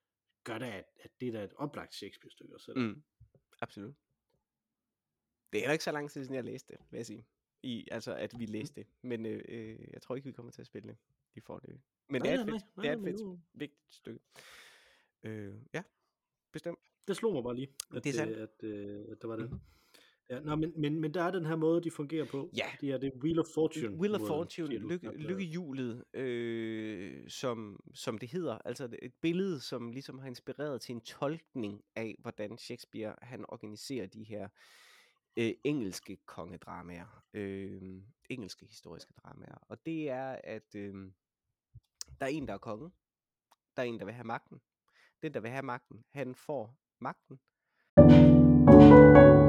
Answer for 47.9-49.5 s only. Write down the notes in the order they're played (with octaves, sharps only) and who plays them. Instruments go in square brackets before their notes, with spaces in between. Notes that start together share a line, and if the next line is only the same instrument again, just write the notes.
[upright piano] E2 D3 D5
D2 C#5
D3
B4
C#5